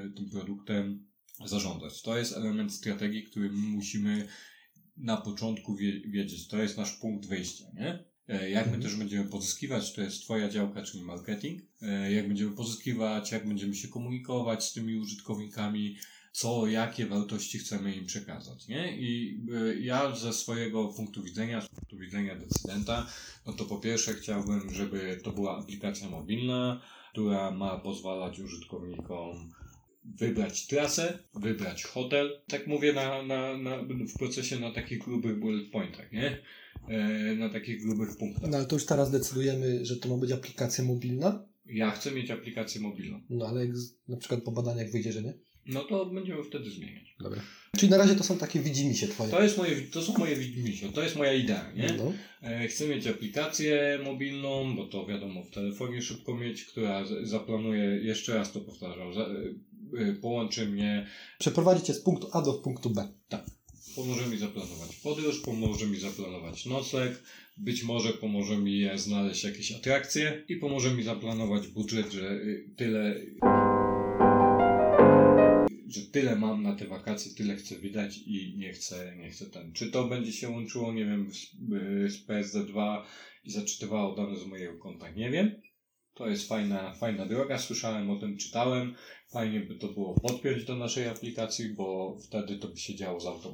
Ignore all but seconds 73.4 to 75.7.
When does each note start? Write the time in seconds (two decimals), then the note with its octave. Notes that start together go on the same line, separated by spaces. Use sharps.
73.42 G#2 G3 B3 G5
74.20 G#2 G3 B3 G5
74.40 G5
74.59 F5
74.79 D#5
74.93 D5
74.98 G2 D3 G#3 B3 C5
75.18 C5
75.38 D#5